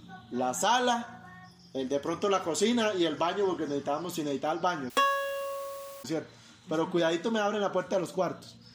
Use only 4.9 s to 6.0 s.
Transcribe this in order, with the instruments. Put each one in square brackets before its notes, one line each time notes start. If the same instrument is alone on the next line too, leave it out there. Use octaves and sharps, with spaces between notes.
[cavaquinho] C#5